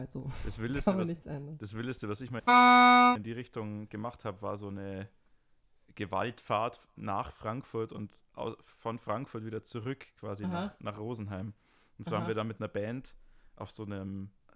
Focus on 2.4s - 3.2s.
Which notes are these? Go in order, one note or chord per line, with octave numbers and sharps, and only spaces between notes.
B3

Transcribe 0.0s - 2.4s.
halt so. Das Wildeste, was, das Wildeste, was ich mal